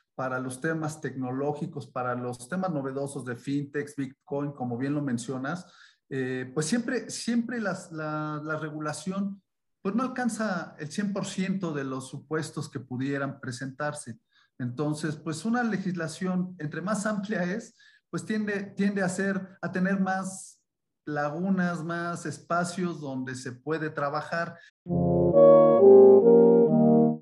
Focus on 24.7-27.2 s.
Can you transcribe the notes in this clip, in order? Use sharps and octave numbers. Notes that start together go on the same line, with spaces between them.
F2 C#3 F3
D#3 A#3 F4 A#4 C#5
A#2 G#3 C4 G4
F3 A#3 C#4 G4 A#4
D#3 G3 A#3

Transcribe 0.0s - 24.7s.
para los temas tecnológicos, para los temas novedosos de fintech, Bitcoin, como bien lo mencionas, eh, pues siempre, siempre las, la, la regulación pues no alcanza el 100% de los supuestos que pudieran presentarse. Entonces, pues una legislación, entre más amplia es, pues tiende, tiende a, ser, a tener más lagunas, más espacios donde se puede trabajar.